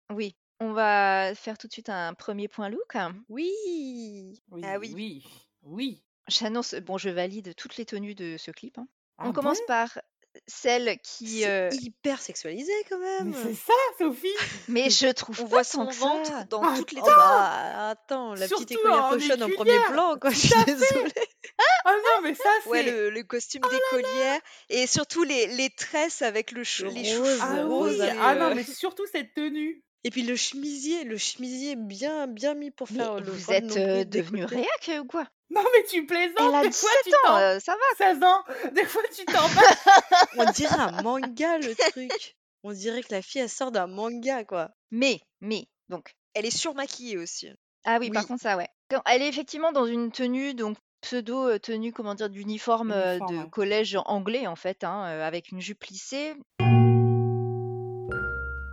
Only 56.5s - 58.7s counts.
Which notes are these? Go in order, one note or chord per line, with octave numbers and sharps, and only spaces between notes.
A#2 A3 A#3 F#4 G5
C2 F6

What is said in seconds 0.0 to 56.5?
Oui, on va faire tout de suite un premier point look. Oui Oui, Ah oui. oui, oui. J'annonce, bon, je valide toutes les tenues de ce clip. hein. Ah On commence par celle qui. C'est euh, hyper sexualisé quand Mais même c'est ça, Sophie. Mais je trouve On pas voit son ventre dans Ah, toutes les Oh bah, attends, la petite écolière en cochonne en premier plan, quoi, je suis désolée. Ah non, mais ça, c'est... Ouais, le, le costume d'écolière. Et surtout les, les tresses avec le chou- Le les rose, chouchous Ah rose oui, roses. avec, ah non, mais surtout cette tenue. Et puis le chemisier, le chemisier bien, bien mis pour Mais faire le vous êtes euh, devenu réac euh, ou quoi? Non, mais tu plaisantes. Elle a des fois, 17 tu ans, t'en... euh, ça va. 16 ans. Des fois, tu t'en. On dirait un manga le truc. On dirait que la fille elle sort d'un manga quoi. Mais, mais, donc. Elle est surmaquillée aussi. Ah oui, par contre, ça, ouais. Elle est effectivement dans une tenue, donc pseudo euh, tenue, comment dire, d'uniforme euh, Uniforme, de ouais. collège anglais, en fait, hein, euh, avec une jupe plissée,